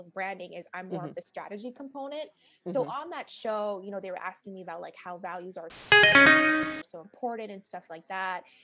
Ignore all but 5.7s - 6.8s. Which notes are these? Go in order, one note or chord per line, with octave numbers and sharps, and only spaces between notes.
G#4
D#5
C#4
D#4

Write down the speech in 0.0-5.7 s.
of branding is I'm more mm-hmm. of the strategy component. Mm-hmm. So on that show, you know, they were asking me about like how values are